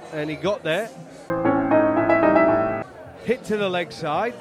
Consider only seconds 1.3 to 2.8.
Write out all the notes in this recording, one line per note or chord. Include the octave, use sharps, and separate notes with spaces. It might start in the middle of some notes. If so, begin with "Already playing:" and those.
Already playing: A1 E3 C5
A2 C#4 C#5
A2 D#4 D#5
A2 E4 E5
E4 E5
G3 D#4 D#5
E4 E5
A2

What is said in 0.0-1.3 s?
And he got there,